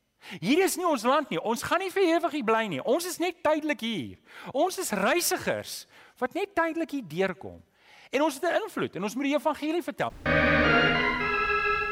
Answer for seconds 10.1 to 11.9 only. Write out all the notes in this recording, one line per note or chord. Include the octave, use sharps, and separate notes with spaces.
D#2 B3 D4 C#5 D#5 G5
D#3 B3 G#4 A#4 F5 F6
B5 C6
G#4 E6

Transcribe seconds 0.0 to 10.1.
Hierdie is nie ons land nie. Ons gaan nie vir ewig hier bly nie. Ons is net tydelik hier. Ons is reisigers wat net tydelik hier deurkom. En ons het 'n invloed en ons moet die evangelie vertel.